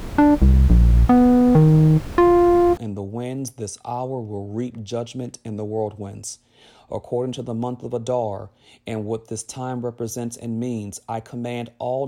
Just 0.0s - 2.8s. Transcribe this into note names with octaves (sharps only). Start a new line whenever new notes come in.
D4
C2
A#1
B3
D#3
F4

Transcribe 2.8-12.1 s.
in the winds this hour will reap judgment in the whirlwinds according to the month of Adar, and what this time represents and means, I command all